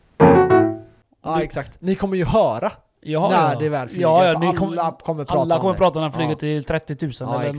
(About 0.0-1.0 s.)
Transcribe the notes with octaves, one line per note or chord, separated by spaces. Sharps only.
F2 C#3 F3 A#3 C#4
F#4
A2 F#4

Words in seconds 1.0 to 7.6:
Ja Du- exakt. Ni kommer ju höra Ja, när ja. det väl flyger. Ja, ja, ni alla kommer, prata alla om kommer det. prata när flyger Ja. till 30 000 Ja, eller exakt.